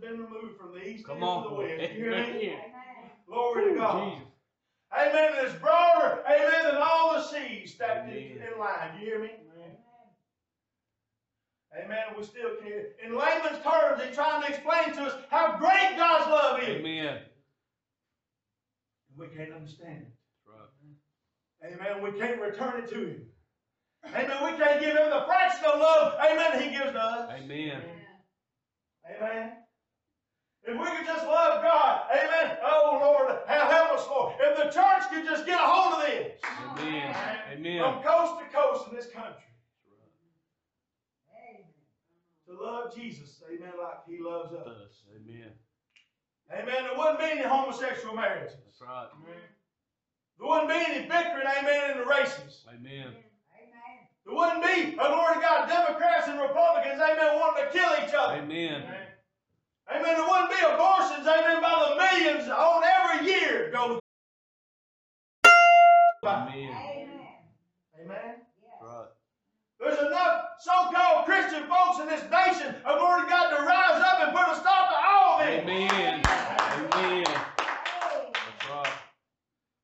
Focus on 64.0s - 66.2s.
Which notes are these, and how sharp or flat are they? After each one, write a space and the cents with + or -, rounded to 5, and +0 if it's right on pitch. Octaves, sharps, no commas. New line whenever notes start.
F5 -15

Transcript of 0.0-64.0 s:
been removed from the east Come end to the on. west. You hear me? Amen. Glory to God. Jesus. Amen. And it's broader, amen, than all the seas stacked in, Amen. in line. You hear me? Amen. We still can't. In layman's terms, he's trying to explain to us how great God's love is. Amen. We can't understand it. Right. Amen. We can't return it to him. Amen. We can't give him the fraction of love, amen, he gives to us. Amen. Amen. If we could just love God, amen. Oh, Lord, how help us, Lord. If the church could just get a hold of this Amen. Amen. from coast to coast in this country That's right. To love Jesus, amen, like he loves us. Us. Amen. Amen. There wouldn't be any homosexual marriages. That's right. Amen. There wouldn't be any bickering, amen, in the races. Amen. Amen. There wouldn't be, oh, Lord God, Democrats and Republicans, amen, wanting to kill each other. Amen. Amen. There wouldn't be abortions, amen, by the millions on every year goes